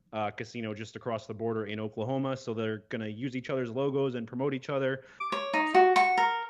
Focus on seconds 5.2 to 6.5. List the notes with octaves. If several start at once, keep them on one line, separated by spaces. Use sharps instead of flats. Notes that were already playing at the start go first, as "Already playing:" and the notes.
Already playing: D6
C#5
D#4
F#4
F#4 C#6
A#4